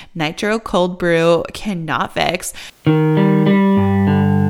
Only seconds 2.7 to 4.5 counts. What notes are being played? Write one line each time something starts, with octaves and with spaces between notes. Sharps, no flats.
D#3
G3
G3
G2
D3